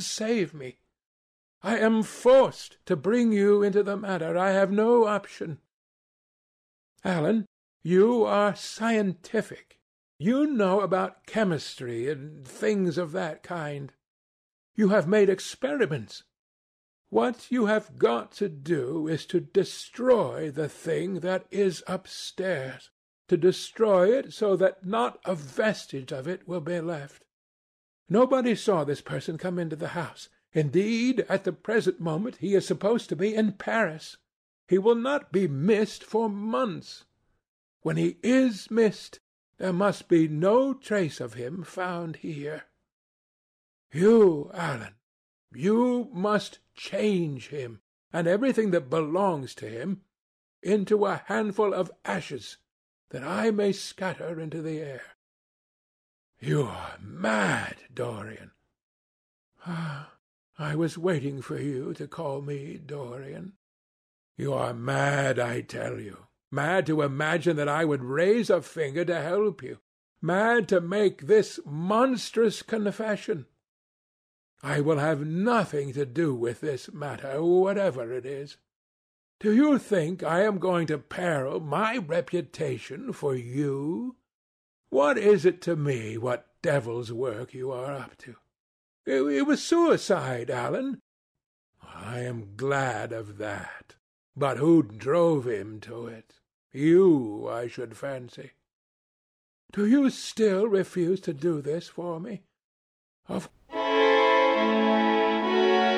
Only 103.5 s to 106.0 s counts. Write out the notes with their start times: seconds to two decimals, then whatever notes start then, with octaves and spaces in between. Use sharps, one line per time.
103.74 C#4 E4 A4 C5
104.58 A3 C#4 E4
105.44 A3 C#4 F#4 A#4 C#5